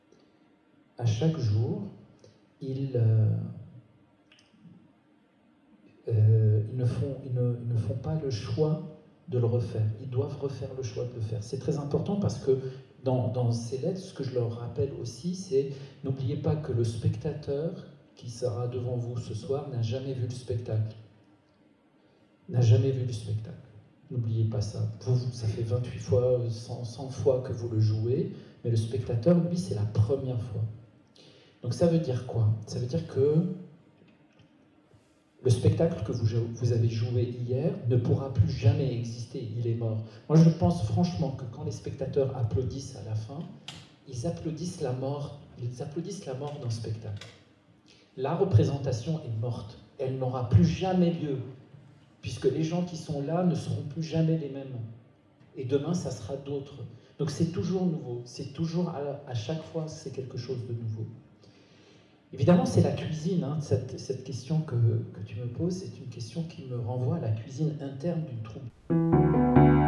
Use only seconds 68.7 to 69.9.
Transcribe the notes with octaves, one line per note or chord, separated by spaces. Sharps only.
E3
D2
B3
D2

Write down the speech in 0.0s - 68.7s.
à chaque jour, ils, euh, euh, ils, ne font, ils, ne, font, pas le choix de le refaire. Ils doivent refaire le choix de le faire. C'est très important parce que dans, dans, ces lettres, ce que je leur rappelle aussi, c'est n'oubliez pas que le spectateur qui sera devant vous ce soir n'a jamais vu le spectacle. N'a jamais vu le spectacle. N'oubliez pas ça. Ça fait 28 fois, 100, fois que vous le jouez, mais le spectateur, lui, c'est la première fois. Donc ça veut dire quoi? Ça veut dire que le spectacle que vous, vous, avez joué hier ne pourra plus jamais exister, il est mort. Moi je pense franchement que quand les spectateurs applaudissent à la fin, ils applaudissent la mort, ils applaudissent la mort d'un spectacle. La représentation est morte, elle n'aura plus jamais lieu puisque les gens qui sont là ne seront plus jamais les mêmes. Et demain, ça sera d'autres. Donc c'est toujours nouveau, c'est toujours à, chaque fois, c'est quelque chose de nouveau. Évidemment, c'est la cuisine, hein, cette, question que, tu me poses, c'est une question qui me renvoie à la cuisine interne d'une troupe